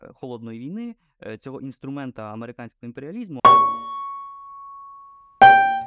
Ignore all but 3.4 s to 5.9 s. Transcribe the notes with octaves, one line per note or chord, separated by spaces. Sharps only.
C#6
G5